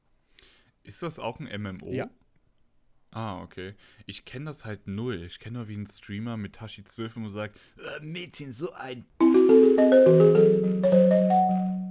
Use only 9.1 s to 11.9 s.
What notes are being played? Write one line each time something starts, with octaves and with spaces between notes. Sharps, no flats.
C4 E4
F#4
C4 A4
G#4
C4 D#5
C5
E3 F#4
G#4
F#3 A4
F#3
C#5
F#3 C5
D#5
F#3
F#5
F#3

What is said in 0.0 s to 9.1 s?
Ist das auch ein MMO? Ja. Ah, okay. Ich kenne das halt null. Ich kenne nur wie ein Streamer mit Tashi 12 immer sagt, Äh, Mädchen, so ein